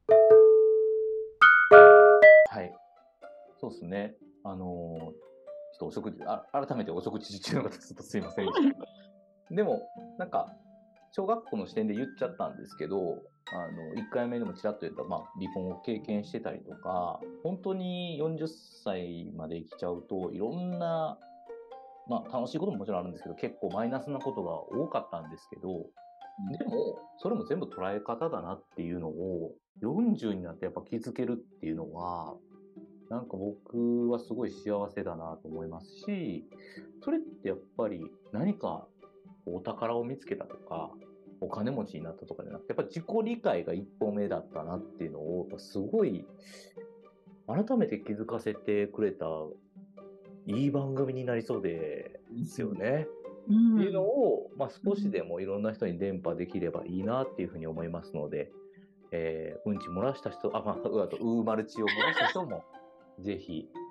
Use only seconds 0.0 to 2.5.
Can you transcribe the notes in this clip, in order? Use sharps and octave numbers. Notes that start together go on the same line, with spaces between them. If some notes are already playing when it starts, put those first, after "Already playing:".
A4 E5
A4
D#6 F6 F#6 C#7 G7
G#4 D#5 F5 D6 F6 F#6
D#5 B6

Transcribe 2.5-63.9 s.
はい。そうですね。あのーちょっとお食事、あ改めてお食事中の方、ちょっとすいません。でも、なんか、小学校の視点で言っちゃったんですけど、あの、1回目でもちらっと言った、まあ、離婚を経験してたりとか、本当に40歳まで生きちゃうと、いろんな、まあ、楽しいことももちろんあるんですけど、結構マイナスなことが多かったんですけど、でも、それも全部捉え方だなっていうのを、40になってやっぱ気づけるっていうのは、なんか僕はすごい幸せだなと思いますし、それってやっぱり何かお宝を見つけたとか、お金持ちになったとかじゃなくて、やっぱ自己理解が一歩目だったなっていうのを、すごい改めて気づかせてくれたいい番組になりそうですよね。うんっていうのを、まあ、少しでもいろんな人に伝播できればいいなっていうふうに思いますので、えーうんち漏らした人、あ、まあ、あと、ウーマルチを漏らした人も、ぜひ、